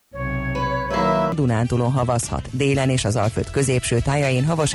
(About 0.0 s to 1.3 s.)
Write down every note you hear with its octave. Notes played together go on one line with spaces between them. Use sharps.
B1 C3 C#5
B4
D#3 F#3 A#3 E4 B4 E5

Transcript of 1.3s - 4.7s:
Dunántúlon havazhat, délen és az Alföld középső tájain havas